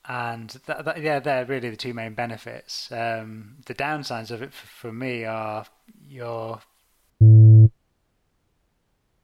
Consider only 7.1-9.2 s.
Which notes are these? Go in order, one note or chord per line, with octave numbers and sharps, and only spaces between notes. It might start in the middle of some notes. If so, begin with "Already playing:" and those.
A2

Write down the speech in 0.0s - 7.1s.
and that, that, yeah, they're really the two main benefits. Um, the downsides of it for, for, me are you're